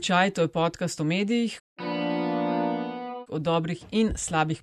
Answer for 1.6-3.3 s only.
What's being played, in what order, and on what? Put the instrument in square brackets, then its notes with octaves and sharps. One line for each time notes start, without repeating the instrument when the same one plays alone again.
[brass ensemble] F3 A#3 D4 [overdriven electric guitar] B3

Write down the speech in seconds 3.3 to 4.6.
o dobrih in slabih